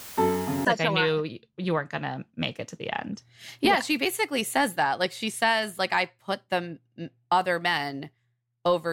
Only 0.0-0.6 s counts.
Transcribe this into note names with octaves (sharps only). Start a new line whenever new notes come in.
F#2 A4
C#3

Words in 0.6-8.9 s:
That's like, I a lot. knew you, you weren't going to make it to the end. Yeah, she basically says that. Like she says, like I put the m- other men over